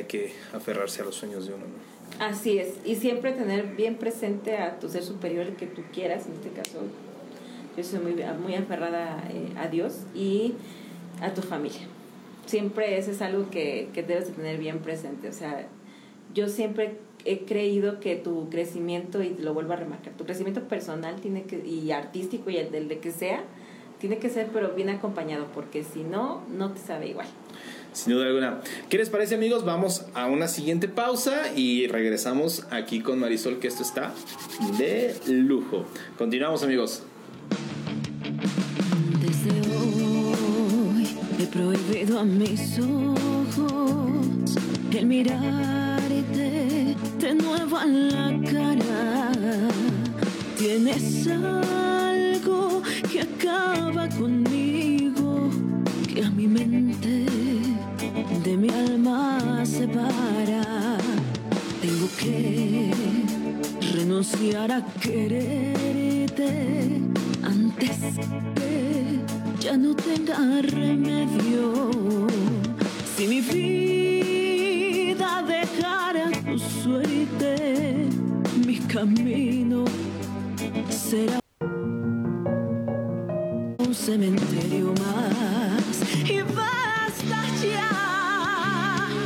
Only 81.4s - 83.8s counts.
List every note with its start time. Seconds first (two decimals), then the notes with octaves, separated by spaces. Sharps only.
81.61 F3 A#4
81.83 A#2
82.03 A#2
82.25 F3
82.46 A#2 C#5
82.67 A#2
82.88 A#2 C#5
83.08 F3
83.29 F3 D#5
83.51 A#2